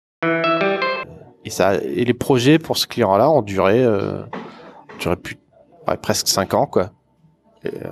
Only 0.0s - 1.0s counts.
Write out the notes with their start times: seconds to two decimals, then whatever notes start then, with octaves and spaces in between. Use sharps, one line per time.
0.23 E3
0.44 E5
0.61 G3
0.82 C5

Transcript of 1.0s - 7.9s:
et ça, et les projets pour ce client-là ont duré, duré plus, presque cinq ans, quoi.